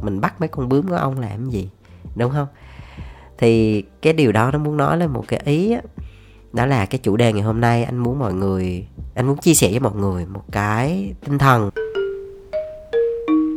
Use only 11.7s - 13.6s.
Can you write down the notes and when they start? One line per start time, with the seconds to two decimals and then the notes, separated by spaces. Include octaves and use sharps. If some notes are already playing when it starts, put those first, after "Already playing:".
11.76 A4
11.95 G4
12.53 D#5
12.93 A#4
13.28 D#4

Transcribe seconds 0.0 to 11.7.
mình bắt mấy con bướm của ong làm cái gì đúng không? Thì cái điều đó nó muốn nói lên một cái ý á, đó là cái chủ đề ngày hôm nay. Anh muốn mọi người, anh muốn chia sẻ với mọi người một cái tinh thần,